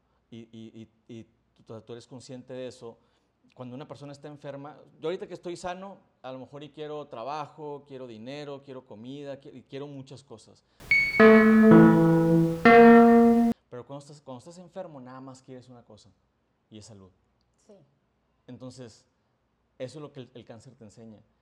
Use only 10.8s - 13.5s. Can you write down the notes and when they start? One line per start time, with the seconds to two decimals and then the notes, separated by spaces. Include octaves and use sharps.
10.91 C#7
11.20 A3
11.71 E3
12.65 A#3